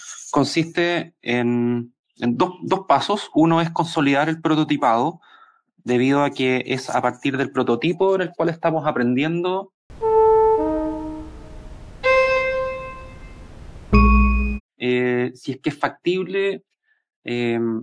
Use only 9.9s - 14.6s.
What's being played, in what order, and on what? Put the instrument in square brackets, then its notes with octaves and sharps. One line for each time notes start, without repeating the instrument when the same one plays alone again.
[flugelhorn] A4
D#4
[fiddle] C5
[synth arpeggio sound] A#1 G#3 C#6 D#7